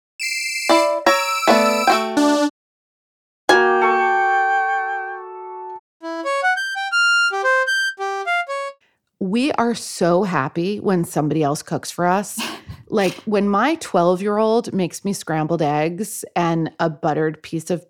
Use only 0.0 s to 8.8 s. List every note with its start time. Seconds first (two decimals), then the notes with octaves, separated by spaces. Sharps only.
0.20 C7 D7 E7
0.69 E4 D5
1.06 C#5 A#5 E6 D7
1.47 A3 B3 D5
1.87 A3 F#4 G5
2.17 D4
3.49 A#3 F#4 G5 G#5
3.81 A4 C#6
6.03 E4
6.25 C#5
6.43 F#5
6.57 G6
6.76 G5
6.92 F6
7.32 G4
7.44 C5
7.67 G6
7.99 G4
8.26 F5
8.48 C#5